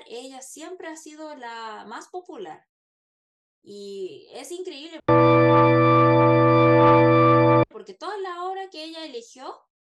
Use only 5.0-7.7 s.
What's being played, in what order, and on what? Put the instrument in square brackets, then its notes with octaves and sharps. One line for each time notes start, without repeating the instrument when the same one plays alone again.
[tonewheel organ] B2 E4 B4 D5 A5 D6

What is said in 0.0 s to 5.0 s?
ella siempre ha sido la más popular. Y es increíble